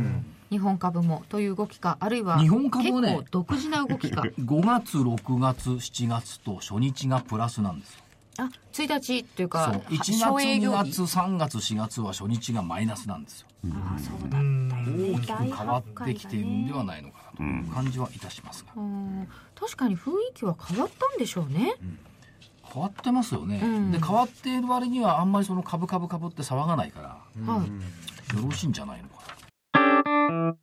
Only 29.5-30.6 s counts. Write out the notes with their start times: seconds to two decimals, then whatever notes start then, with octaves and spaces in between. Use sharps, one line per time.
29.75 C#4 D4 G4 A4
30.06 D4
30.29 E3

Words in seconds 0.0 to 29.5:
日本株もという動きかあるいは日本株はね結構独自な動きか 5月、6月、7月と初日がプラスなんですよ。あ1日っていうそかう。1月、省営2業日月、3月、4月は初日がマイナスなんですよ。あそうだ大きく変わってきているんではないのかなという感じはいたしますが。うん確かに雰囲気は変わったんでしょうね、変わってますよね。んで、変わっている割にはあんまりその株株株って騒がないから、はい、よろしいんじゃないのかな。